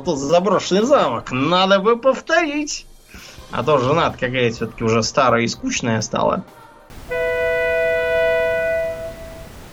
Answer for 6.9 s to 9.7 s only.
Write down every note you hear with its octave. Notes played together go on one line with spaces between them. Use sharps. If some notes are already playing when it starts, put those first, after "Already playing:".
B4 E5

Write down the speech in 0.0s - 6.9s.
тут заброшенный замок, надо бы повторить. А то жена какая-то все-таки уже старая и скучная стала.